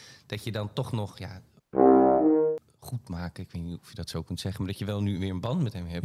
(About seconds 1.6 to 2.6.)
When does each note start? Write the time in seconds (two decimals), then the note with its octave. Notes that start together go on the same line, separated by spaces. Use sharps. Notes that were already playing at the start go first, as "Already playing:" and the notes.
1.74 C2
2.17 D#3